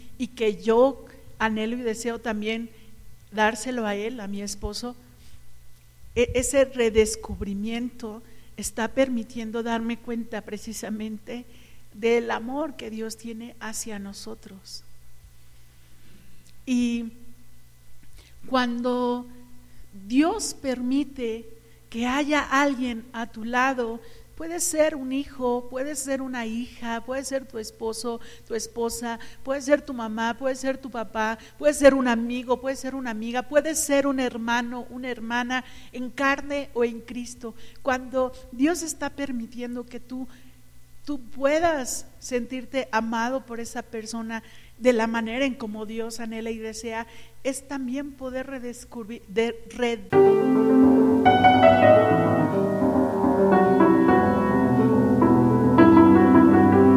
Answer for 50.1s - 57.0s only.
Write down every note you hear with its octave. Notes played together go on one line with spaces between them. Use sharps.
D#3 G4
A3
C4
A3
C4
D#2
A3
D#2
B1 F#5
B1 F#5
B1
E5
B1
A2 D#5
A3
E3
A2
D#3
G3
G3
D#2
D#2
G3
D#2
G3
F#3 F#4
C3
F#3 E4
F#3
E1 F#4
E1
F#3
C3
B2
A3
E1
B2
B2 E4
B2
A3
E2
G2 E4
G2 E4
G2
F#4
C4
D#3 E4
G2 F#4
G2
C4 G4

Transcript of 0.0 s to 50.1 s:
y que yo anhelo y deseo también dárselo a Él, a mi esposo, e-, ese redescubrimiento está permitiendo darme cuenta precisamente del amor que Dios tiene hacia nosotros. Y cuando Dios permite que haya alguien a tu lado, puede ser un hijo, puede ser una hija, puede ser tu esposo, tu esposa, puede ser tu mamá, puede ser tu papá, puede ser un amigo, puede ser una amiga, puede ser un hermano, una hermana en carne o en Cristo. Cuando Dios está permitiendo que tú tú puedas sentirte amado por esa persona de la manera en como Dios anhela y desea, es también poder redescubrir,